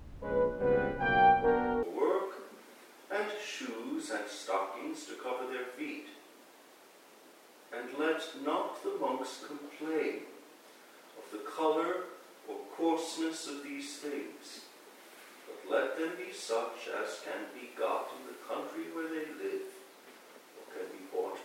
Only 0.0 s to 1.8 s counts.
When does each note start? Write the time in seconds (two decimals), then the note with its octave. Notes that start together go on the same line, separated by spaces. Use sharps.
0.22 A#1 G#3 C#4 B4
0.59 C#2 G3 B3 C4 B4
0.99 B1 F#3 A#3 G5
1.42 B3 D4 F#4 A#4